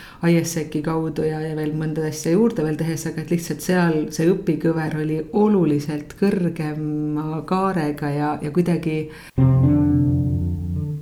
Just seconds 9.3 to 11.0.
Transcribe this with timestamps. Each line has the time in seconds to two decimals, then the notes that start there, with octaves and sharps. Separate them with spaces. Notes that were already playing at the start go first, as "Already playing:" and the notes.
9.38 F2 C3 C4
9.55 F2
9.63 D3 D4
9.72 C3
9.90 C3
10.06 F2
10.24 F2
10.41 F2
10.58 F2
10.76 D3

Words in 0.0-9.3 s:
ISEC-i kaudu ja, ja veel mõnda asja juurde veel tehes, aga et lihtsalt seal see õpikõver oli oluliselt kõrgema kaarega ja, ja kuidagi